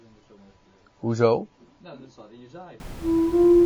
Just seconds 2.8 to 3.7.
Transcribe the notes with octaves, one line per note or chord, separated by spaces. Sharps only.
E4
F4